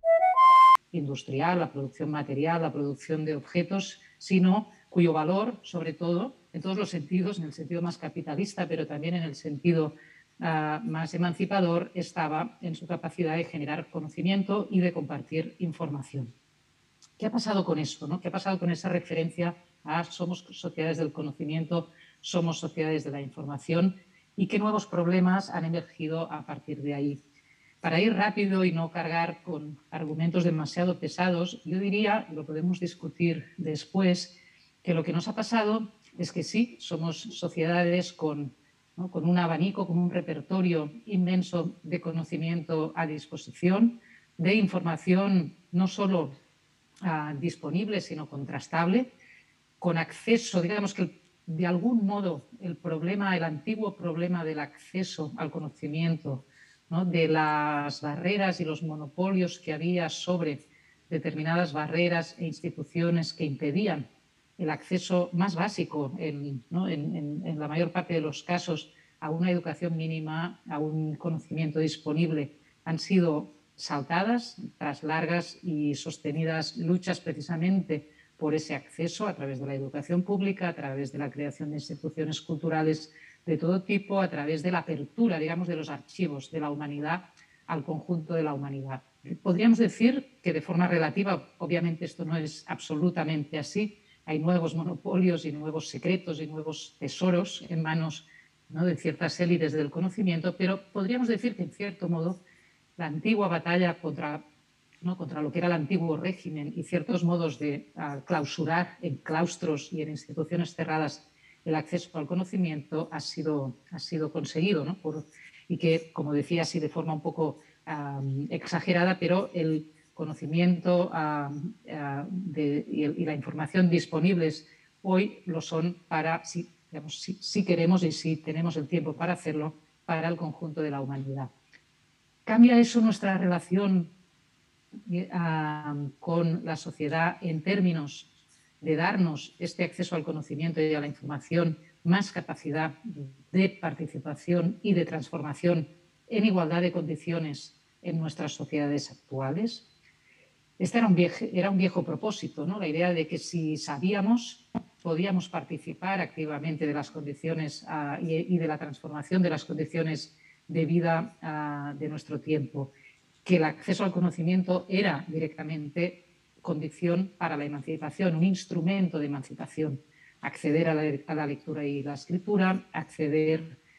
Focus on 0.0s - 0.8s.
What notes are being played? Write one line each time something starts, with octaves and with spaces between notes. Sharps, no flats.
E5
F#5
C6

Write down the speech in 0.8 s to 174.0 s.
industrial, la producción material, la producción de objetos, sino cuyo valor, sobre todo, en todos los sentidos, en el sentido más capitalista, pero también en el sentido ah, más emancipador, estaba en su capacidad de generar conocimiento y de compartir información. ¿Qué ha pasado con eso? No? ¿Qué ha pasado con esa referencia a somos sociedades del conocimiento, somos sociedades de la información? ¿Y qué nuevos problemas han emergido a partir de ahí? Para ir rápido y no cargar con argumentos demasiado pesados, yo diría, y lo podemos discutir después, que lo que nos ha pasado es que sí, somos sociedades con con un abanico, con un repertorio inmenso de conocimiento a disposición, de información no solo ah, disponible, sino contrastable, con acceso, digamos que de algún modo el problema, el antiguo problema del acceso al conocimiento, de las barreras y los monopolios que había sobre determinadas barreras e instituciones que impedían el acceso más básico, en, la mayor parte de los casos, a una educación mínima, a un conocimiento disponible, han sido saltadas tras largas y sostenidas luchas precisamente por ese acceso a través de la educación pública, a través de la creación de instituciones culturales de todo tipo, a través de la apertura, digamos, de los archivos de la humanidad al conjunto de la humanidad. Podríamos decir que de forma relativa, obviamente esto no es absolutamente así, hay nuevos monopolios y nuevos secretos y nuevos tesoros en manos de ciertas élites del conocimiento, pero podríamos decir que en cierto modo la antigua batalla contra, contra lo que era el antiguo régimen y ciertos modos de clausurar en claustros y en instituciones cerradas el acceso al conocimiento ha sido, ha sido conseguido, ¿no? y que, como decía así de forma un poco exagerada, pero el conocimiento y, la información disponibles hoy lo son para, si, si, queremos y si tenemos el tiempo para hacerlo, para el conjunto de la humanidad. ¿Cambia eso nuestra relación con la sociedad en términos de darnos este acceso al conocimiento y a la información, más capacidad de participación y de transformación en igualdad de condiciones en nuestras sociedades actuales. Este era un viejo, era un viejo propósito, ¿no? la idea de que si sabíamos, podíamos participar activamente de las condiciones ah, y, de la transformación de las condiciones de vida ah, de nuestro tiempo, que el acceso al conocimiento era directamente condición para la emancipación, un instrumento de emancipación. Acceder a la, lectura y la escritura, acceder